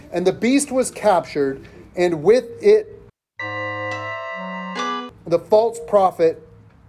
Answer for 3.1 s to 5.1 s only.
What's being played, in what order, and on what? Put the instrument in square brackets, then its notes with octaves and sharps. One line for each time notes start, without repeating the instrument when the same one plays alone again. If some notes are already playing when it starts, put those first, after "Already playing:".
[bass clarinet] G#2 [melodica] C5 D5 A#5 [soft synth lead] B6
[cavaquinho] E5
[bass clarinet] F#3
[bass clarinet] B3 [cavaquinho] G#4 B4 D6